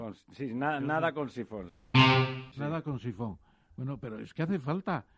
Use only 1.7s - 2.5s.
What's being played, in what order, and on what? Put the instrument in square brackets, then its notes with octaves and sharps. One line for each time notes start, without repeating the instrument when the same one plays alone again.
[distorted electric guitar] C3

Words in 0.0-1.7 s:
Con- sí, na- nada con sifón.